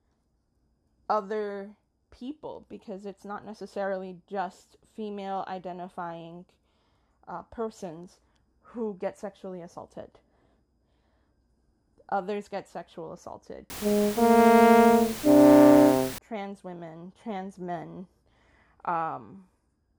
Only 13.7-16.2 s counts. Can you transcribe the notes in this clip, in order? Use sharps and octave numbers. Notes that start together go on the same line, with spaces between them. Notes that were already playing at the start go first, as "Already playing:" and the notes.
G#3
A3 A#3
C3 D4